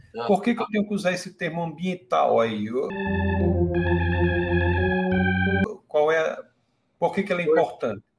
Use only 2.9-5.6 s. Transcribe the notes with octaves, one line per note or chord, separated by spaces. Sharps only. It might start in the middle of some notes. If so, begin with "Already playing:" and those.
Already playing: G3 A5
F2
F3
F2 G#5
A5
G#5
F3 A5
G#5
A5
F2
G#5
A5
F#3 G#5
F#2 G5
G3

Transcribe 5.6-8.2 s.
Qual é, por que, que ela é importante?